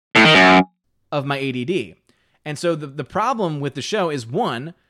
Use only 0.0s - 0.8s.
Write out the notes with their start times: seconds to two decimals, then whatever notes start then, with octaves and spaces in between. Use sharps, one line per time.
0.16 A2
0.25 D#3
0.34 F#2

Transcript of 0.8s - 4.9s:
of my ADD. And so the, the problem with the show is one,